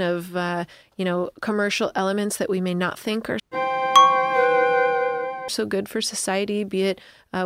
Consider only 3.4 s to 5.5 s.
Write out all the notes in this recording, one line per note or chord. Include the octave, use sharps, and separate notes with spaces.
C5 G5
C#6
B4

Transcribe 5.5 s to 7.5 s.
so good for society, be it uh,